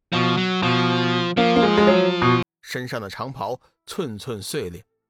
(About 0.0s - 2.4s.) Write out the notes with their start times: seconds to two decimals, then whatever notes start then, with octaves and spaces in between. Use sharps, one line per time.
0.13 B2 F3
0.37 F#3
0.62 B2 F3
1.37 F3 A#3
1.56 A#3
1.63 G#3
1.78 G#3
1.87 F#3
2.22 B2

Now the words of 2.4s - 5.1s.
身上的长袍寸寸碎裂，